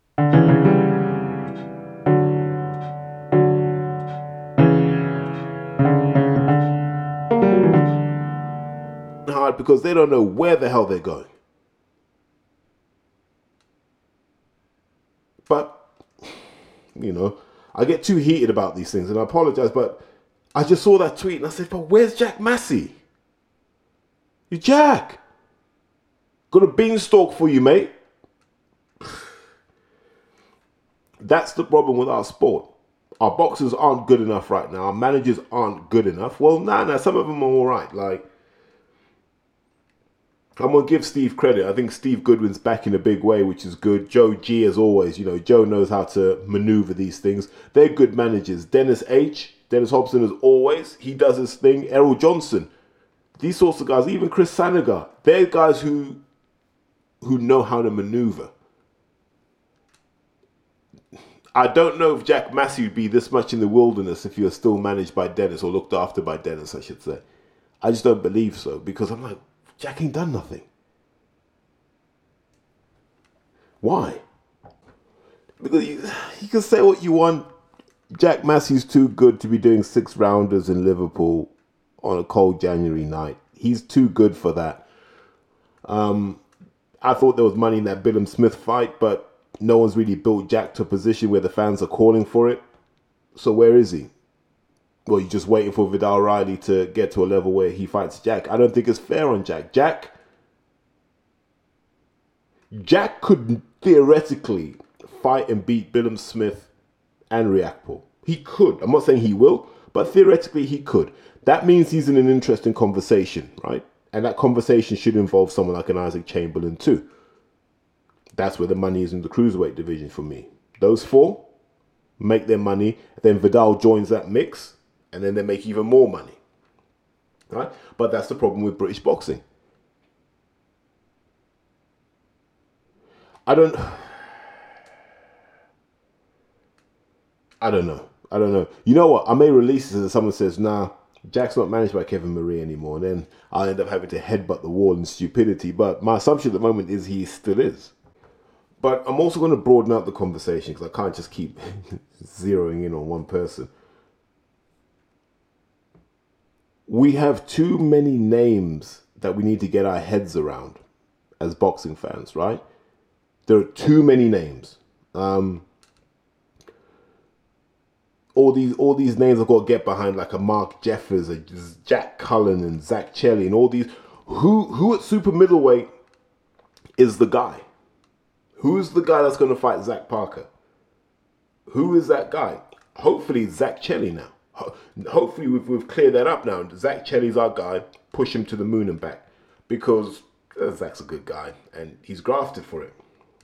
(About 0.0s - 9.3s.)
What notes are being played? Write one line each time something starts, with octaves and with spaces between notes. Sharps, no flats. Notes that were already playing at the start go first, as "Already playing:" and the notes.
D3
C#3 E3
C#3 E3
E3 G3
D3 F#3
D3 F#3
C#3 E3
C#3
D3
C#3
C#3
D3
A#3
G3
F#3
E3
D3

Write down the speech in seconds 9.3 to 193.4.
hard because they don't know where the hell they're going. But, you know, I get too heated about these things, and I apologize, but I just saw that tweet and I said, but where's Jack Massey? You Jack. Got a beanstalk for you, mate. That's the problem with our sport our boxers aren't good enough right now. Our managers aren't good enough. Well, nah, nah, some of them are all right. Like, I'm gonna give Steve credit. I think Steve Goodwin's back in a big way, which is good. Joe G, as always, you know, Joe knows how to maneuver these things. They're good managers. Dennis H, Dennis Hobson, as always, he does his thing. Errol Johnson, these sorts of guys, even Chris Sanigar, they're guys who who know how to maneuver. I don't know if Jack Massey would be this much in the wilderness if he was still managed by Dennis or looked after by Dennis, I should say. I just don't believe so because I'm like, Jack ain't done nothing. Why? Because you, you can say what you want. Jack Massey's too good to be doing six rounders in Liverpool on a cold January night. He's too good for that. Um, I thought there was money in that Billam Smith fight, but no one's really built Jack to a position where the fans are calling for it. So where is he? Well, you're just waiting for Vidal Riley to get to a level where he fights Jack. I don't think it's fair on Jack. Jack Jack could theoretically fight and beat Billam Smith and Riakporhe. He could. I'm not saying he will, but theoretically he could. That means he's in an interesting conversation, right? And that conversation should involve someone like an Isaac Chamberlain too. That's where the money is in the cruiserweight division for me. Those four make their money, then Vidal joins that mix, and then they make even more money. Right? But that's the problem with British boxing. I don't I don't know. I don't know. You know what? I may release this and someone says, nah, Jack's not managed by Kevin Maree anymore. And then I'll end up having to headbutt the wall in stupidity. But my assumption at the moment is he still is. But I'm also going to broaden out the conversation because I can't just keep zeroing in on one person. We have too many names that we need to get our heads around as boxing fans, right? There are too many names. Um, all these all these names I've got to get behind, like a Mark Jeffers, a Jack Cullen, and Zach Chelli, and all these. Who who at super middleweight is the guy? Who's the guy that's going to fight Zach Parker? Who is that guy? hopefully Zach Chelli now. Hopefully we've, we've cleared that up now. Zach Chelli's our guy. Push him to the moon and back because uh, Zach's a good guy and he's grafted for it.